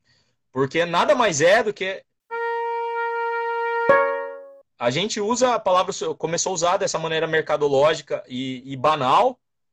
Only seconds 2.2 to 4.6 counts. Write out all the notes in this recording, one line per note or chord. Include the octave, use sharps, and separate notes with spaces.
A#4
C#5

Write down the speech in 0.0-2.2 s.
Porque nada mais é do que